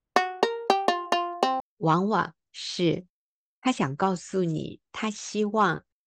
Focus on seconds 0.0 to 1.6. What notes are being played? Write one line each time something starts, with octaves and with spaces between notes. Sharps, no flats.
F#4
A#4
G4
F4
F4
C4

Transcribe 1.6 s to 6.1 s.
往往是他想告诉你，他希望